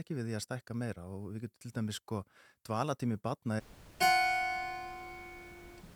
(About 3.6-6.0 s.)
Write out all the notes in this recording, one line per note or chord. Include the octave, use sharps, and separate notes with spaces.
F4 F#5